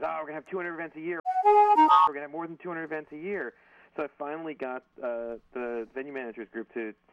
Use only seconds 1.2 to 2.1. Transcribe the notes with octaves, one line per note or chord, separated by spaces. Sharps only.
F#5
G#4 G#5
D#4 A#5
A5 A#5 C#6 D#6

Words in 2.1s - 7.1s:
We're gonna have more than 200 events a year." So I finally got uh, the venue managers group to